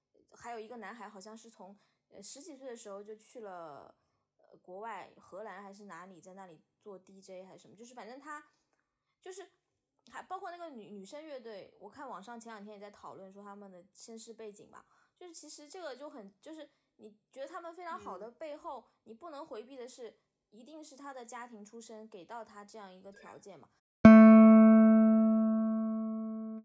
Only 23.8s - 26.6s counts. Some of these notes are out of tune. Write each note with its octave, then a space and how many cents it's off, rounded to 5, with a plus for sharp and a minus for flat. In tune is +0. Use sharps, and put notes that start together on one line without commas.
A3 +5